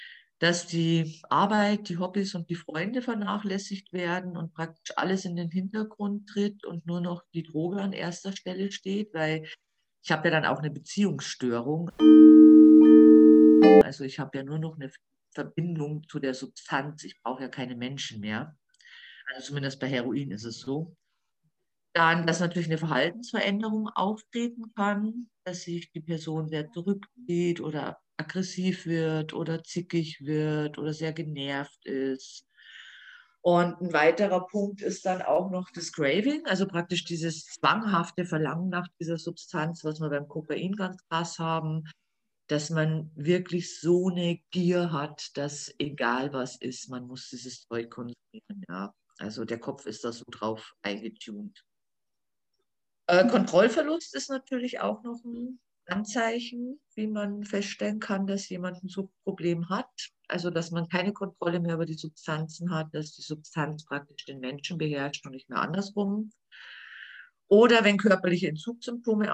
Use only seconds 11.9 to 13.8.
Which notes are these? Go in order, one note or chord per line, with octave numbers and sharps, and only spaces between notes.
A#3 D#4 A4
A#3 D#4 A4
G3 D4 A4 C5 D#5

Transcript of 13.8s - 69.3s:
also ich habe ja nur noch eine Verbindung zu der Substanz, ich brauche ja keine Menschen mehr. Also zumindest bei Heroin ist es so. Dann, dass natürlich eine Verhaltensveränderung auftreten kann, dass sich die Person sehr zurückzieht oder aggressiv wird oder zickig wird oder sehr genervt ist. Und ein weiterer Punkt ist dann auch noch das Craving, also praktisch dieses zwanghafte Verlangen nach dieser Substanz, was wir beim Kokain ganz krass haben, dass man wirklich so eine Gier hat, dass egal was ist, man muss dieses Zeug konsumieren. Ja. Also der Kopf ist da so drauf eingetunt. Äh, Kontrollverlust ist natürlich auch noch ein Anzeichen, wie man feststellen kann, dass jemand ein Suchtproblem hat. Also, dass man keine Kontrolle mehr über die Substanzen hat, dass die Substanz praktisch den Menschen beherrscht und nicht mehr andersrum. Oder wenn körperliche Entzugssymptome